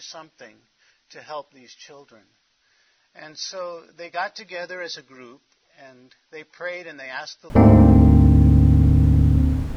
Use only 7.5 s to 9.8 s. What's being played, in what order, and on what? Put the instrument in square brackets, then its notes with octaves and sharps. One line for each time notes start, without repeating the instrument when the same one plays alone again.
[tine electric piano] D2 G#2 D3 A#3 C4